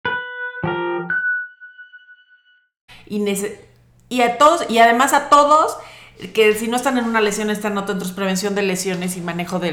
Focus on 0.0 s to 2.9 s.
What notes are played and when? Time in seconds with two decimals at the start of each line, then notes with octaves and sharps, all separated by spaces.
0.05 B4
0.64 F3 G4 A#4
1.10 F#6